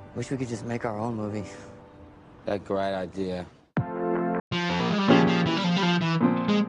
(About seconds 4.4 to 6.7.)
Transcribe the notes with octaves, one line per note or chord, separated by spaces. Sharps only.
F3
C4
A#3
G#3
G3
A#2 F3 G#3 C#4 G4
F3
E3
G3
F3
G3
F3
E3
A#2 F3 C4
G#3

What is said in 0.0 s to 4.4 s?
Wish we could just make our own movie. That great idea.